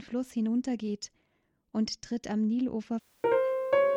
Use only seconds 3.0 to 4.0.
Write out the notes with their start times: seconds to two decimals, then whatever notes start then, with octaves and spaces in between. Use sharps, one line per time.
3.24 A#4
3.32 C5
3.73 C#5